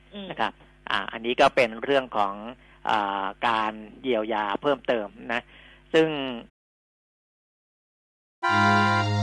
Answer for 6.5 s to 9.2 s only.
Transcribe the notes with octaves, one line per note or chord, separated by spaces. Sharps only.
G#2 F4 F5 G5 A#5 B5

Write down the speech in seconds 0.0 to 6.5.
นะครับอ่า อันนี้ก็เป็นเรื่องของอการเยียวยาเพิ่มเติมนะซึ่ง